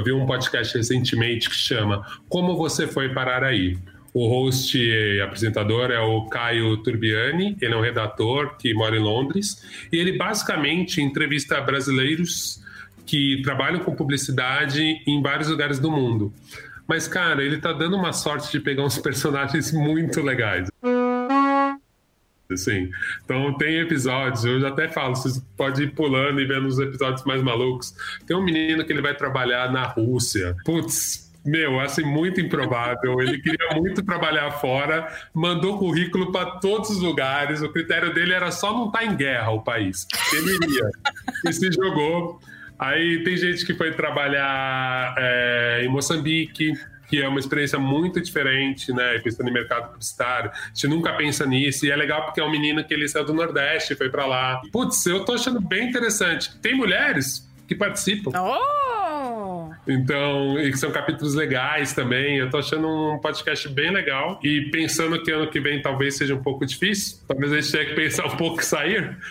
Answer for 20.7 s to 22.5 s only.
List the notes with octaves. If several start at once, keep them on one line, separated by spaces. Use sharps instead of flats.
B3
C#4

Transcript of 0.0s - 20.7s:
vi um podcast recentemente que chama Como Você Foi Parar Aí. O host e apresentador é o Caio Turbiani, ele é um redator que mora em Londres, e ele basicamente entrevista brasileiros que trabalham com publicidade em vários lugares do mundo. Mas, cara, ele tá dando uma sorte de pegar uns personagens muito legais,